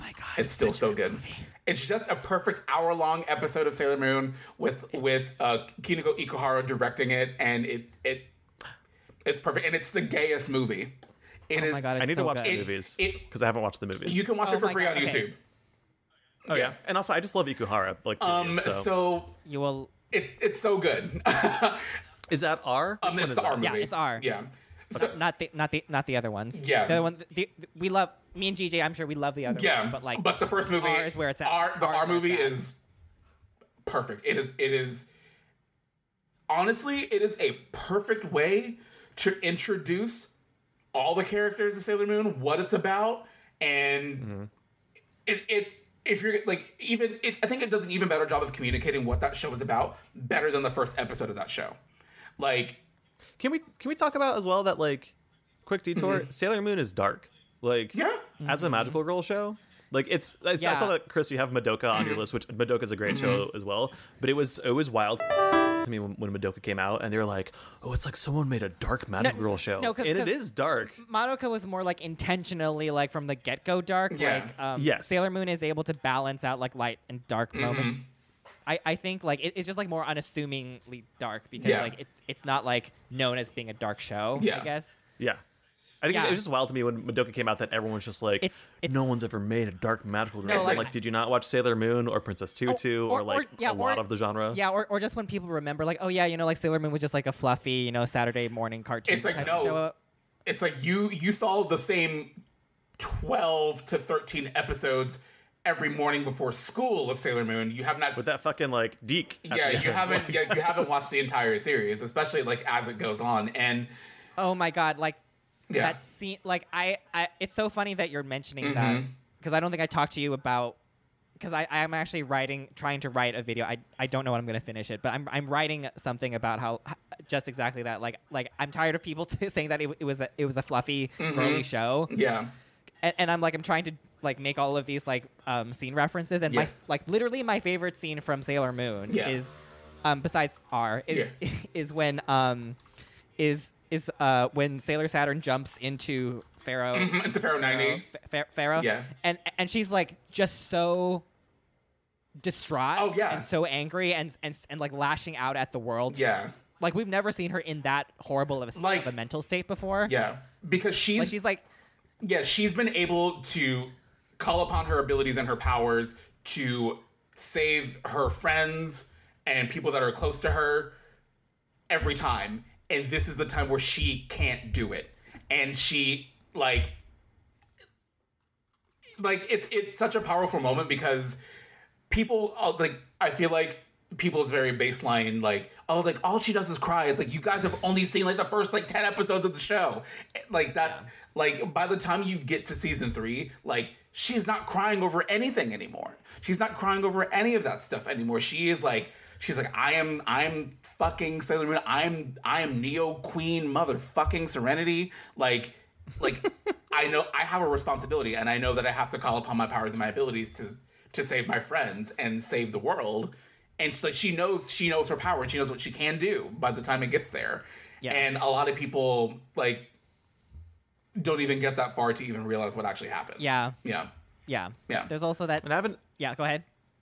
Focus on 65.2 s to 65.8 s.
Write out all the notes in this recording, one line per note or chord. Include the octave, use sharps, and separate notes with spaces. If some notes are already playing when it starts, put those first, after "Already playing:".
Already playing: E5
D5
G4
E4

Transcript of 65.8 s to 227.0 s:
to me when, when Madoka came out, and they were like, "Oh, it's like someone made a dark magical girl show." no, 'cause- and it 'cause- is dark. Madoka was more like intentionally like from the get go dark. Yeah. Like um, Yes. Sailor Moon is able to balance out like light and dark Mm-hmm. moments. I, I think like it, it's just like more unassumingly dark because Yeah. like it, it's not like known as being a dark show. Yeah. I guess. Yeah. I think Yeah. it was just wild to me when Madoka came out that everyone was just like, It's- it's- no one's ever made a dark magical girl. No, like, like- did you not watch Sailor Moon or Princess oh, Tutu or, or- like or- yeah, a lot or- of the genre? Yeah, or, or just when people remember like, oh yeah, you know, like Sailor Moon was just like a fluffy, you know, Saturday morning cartoon It's like, type no. of show. it's like you you saw the same 12 to 13 episodes every morning before school of Sailor Moon. You have not With that fucking like Deke. yeah, you haven't Like, yeah, you haven't watched the entire series, especially like as it goes on. And Oh my god, like Yeah. that scene like I, I it's so funny that you're mentioning Mm-hmm. that because I don't think I talked to you about because I I'm actually writing trying to write a video. I, I don't know when I'm going to finish it, but I'm I'm writing something about how just exactly that like like I'm tired of people saying that it, it was a it was a fluffy Mm-hmm. girly show. yeah. and, and I'm like I'm trying to like make all of these like um, scene references and Yeah. my like literally my favorite scene from Sailor Moon Yeah. is um besides R is Yeah. is when um is is uh when Sailor Saturn jumps into Pharaoh Into Pharaoh 90. Ph- Ph- Pharaoh Yeah. and and she's like just so distraught Oh, yeah. and so angry and and and like lashing out at the world Yeah. like we've never seen her in that horrible of a, Like- of a mental state before Yeah. Because she's, like she's like yeah, she's been able to call upon her abilities and her powers to save her friends and people that are close to her every time. And this is the time where she can't do it. And she like like it's it's such a powerful moment because people uh, like I feel like people's very baseline like oh like all she does is cry. It's like you guys have only seen like the first like 10 episodes of the show. Like that like by the time you get to season 3 like she's not crying over anything anymore. She's not crying over any of that stuff anymore. She is like she's like i am i'm fucking sailor moon. I'm i am neo queen motherfucking serenity. Like like i know i have a responsibility and i know that i have to call upon my powers and my abilities to to save my friends and save the world and so she knows she knows her power and she knows what she can do by the time it gets there Yeah. and a lot of people like don't even get that far to even realize what actually happens Yeah. yeah Yeah. Yeah. There's also that. And I haven't Yeah, go ahead.